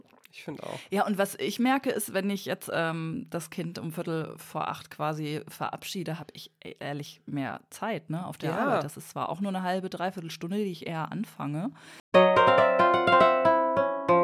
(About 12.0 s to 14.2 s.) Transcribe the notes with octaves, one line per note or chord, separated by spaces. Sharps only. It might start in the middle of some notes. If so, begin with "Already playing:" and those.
F#3 C#5 D#5
A#4 C5
C4 F5
D5 E5
F4 G5
F#5
C4 F5
E5 F#5
E4
C#4
F3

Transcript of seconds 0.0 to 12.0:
Ich finde auch. Ja, und was ich merke, ist, wenn ich jetzt ähm, das Kind um Viertel vor acht quasi verabschiede, habe ich e-, ehrlich mehr Zeit ne, auf der ja. Arbeit. Das ist zwar auch nur eine halbe, dreiviertel Stunde, die ich eher anfange,